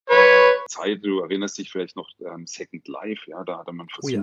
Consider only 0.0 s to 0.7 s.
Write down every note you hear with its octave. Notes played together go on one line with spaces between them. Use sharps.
B4 C#5